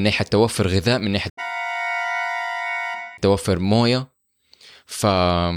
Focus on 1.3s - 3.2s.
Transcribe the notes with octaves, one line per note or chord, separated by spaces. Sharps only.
F5 F#5 A#5 B5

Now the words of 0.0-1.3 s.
ناحية توفر غذاء من ناحية